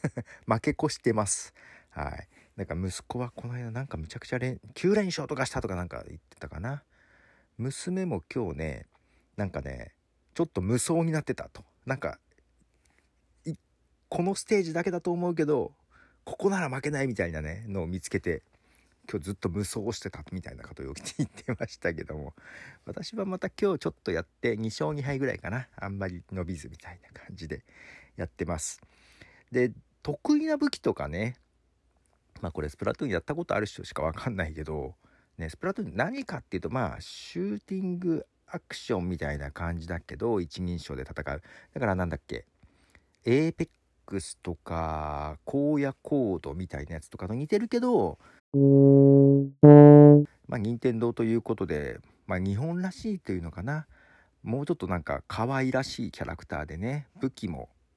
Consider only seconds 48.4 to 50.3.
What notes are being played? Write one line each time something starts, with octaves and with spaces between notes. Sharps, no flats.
C#3
D3